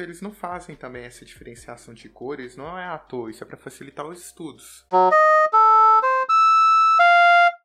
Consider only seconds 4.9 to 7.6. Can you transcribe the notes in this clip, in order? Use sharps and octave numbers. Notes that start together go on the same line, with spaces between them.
F#3
D#5
A4
C5
E6
F5